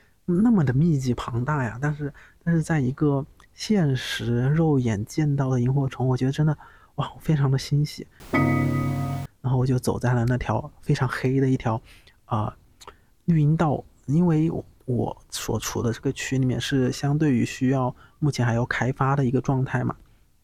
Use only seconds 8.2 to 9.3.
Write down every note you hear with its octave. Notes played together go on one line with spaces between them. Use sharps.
G1 C#3 D#4 D#6 B6 C#7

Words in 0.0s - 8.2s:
那么的密集庞大呀，但是。但是在一个现实肉眼见到的萤火虫，我觉得真的哇，非常的欣喜。